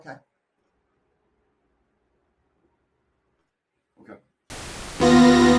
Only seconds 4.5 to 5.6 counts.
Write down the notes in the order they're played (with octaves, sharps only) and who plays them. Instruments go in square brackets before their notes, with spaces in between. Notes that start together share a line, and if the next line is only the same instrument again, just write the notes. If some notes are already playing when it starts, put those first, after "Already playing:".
[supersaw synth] D#2 B3 F4 A#6